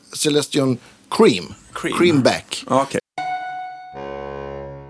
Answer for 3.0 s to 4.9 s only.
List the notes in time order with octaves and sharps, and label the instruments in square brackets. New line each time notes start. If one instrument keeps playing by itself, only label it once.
[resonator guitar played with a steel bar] F#5
[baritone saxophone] C#2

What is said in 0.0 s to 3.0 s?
Celestion Cream. Cream. Creamback. Ja, okej.